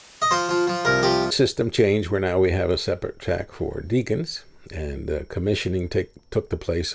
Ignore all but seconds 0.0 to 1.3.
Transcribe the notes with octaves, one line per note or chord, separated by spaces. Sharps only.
D#5
F3 C5
F3
F3
C2 A#4
F3 G4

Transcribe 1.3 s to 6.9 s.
system changed where now we have a separate track for deacons, and uh, commissioning take, took the place